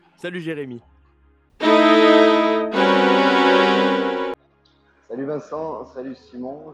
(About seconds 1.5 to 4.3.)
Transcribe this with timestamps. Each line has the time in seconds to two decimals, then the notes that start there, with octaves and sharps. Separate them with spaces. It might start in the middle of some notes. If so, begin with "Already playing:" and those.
1.61 A3 D#4 E4 A4 D#5
2.75 G3 C4 C#4 F#4 A#4 B4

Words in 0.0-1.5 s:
Salut Jérémy.